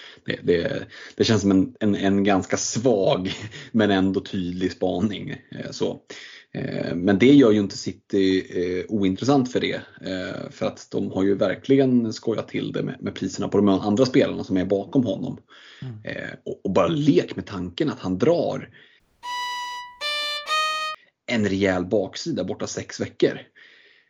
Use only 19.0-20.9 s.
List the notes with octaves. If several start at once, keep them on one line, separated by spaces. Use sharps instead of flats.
B5
D5
D#5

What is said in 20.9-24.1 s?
en rejäl baksida borta sex veckor.